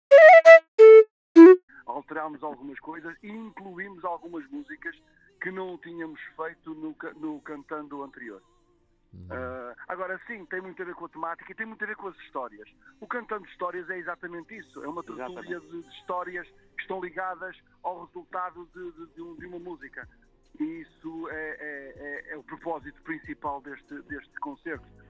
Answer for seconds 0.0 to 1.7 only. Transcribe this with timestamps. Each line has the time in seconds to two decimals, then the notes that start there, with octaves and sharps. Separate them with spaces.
0.11 C#5
0.18 E5
0.22 D#5
0.29 F#5
0.33 E5
0.45 E5
0.79 A4
1.36 E4
1.46 F#4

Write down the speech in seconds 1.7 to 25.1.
alterámos algumas coisas e incluímos algumas músicas que não tínhamos feito no, no Cantando anterior. Ah, agora sim, tem muito a ver com a temática e tem muito a ver com as histórias. O Cantando Histórias é exatamente isso. É uma tertúlia de, de histórias que estão ligadas ao resultado de, de- de um- de uma música. E isso é, é- é- é o propósito principal deste, deste concerto.